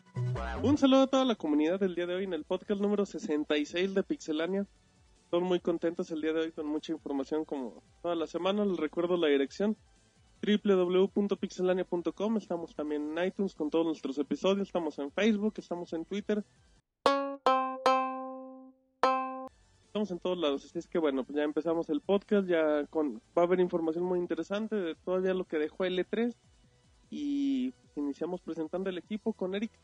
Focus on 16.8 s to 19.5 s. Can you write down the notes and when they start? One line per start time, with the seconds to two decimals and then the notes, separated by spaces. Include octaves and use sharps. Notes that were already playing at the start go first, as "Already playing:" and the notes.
17.06 C#4
17.46 C4
17.86 C4
19.03 C4